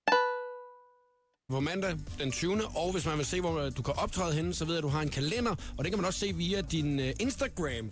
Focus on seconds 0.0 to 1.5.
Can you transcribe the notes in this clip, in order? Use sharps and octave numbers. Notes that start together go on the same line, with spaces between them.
B4 A5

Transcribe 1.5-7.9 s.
på mandag den 20. Og hvis man vil se, hvor du kan optræde henne, så ved jeg, at du har en kalender. Og det kan man også se via din øh, Instagram.